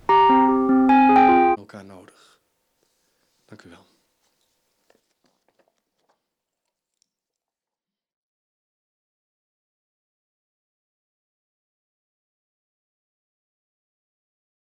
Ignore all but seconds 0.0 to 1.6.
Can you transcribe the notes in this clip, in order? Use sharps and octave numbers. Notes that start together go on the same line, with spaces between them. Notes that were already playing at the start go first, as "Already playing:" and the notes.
G4 A#5
C4
G4
C4
C4 G#5
G#4
G5
F4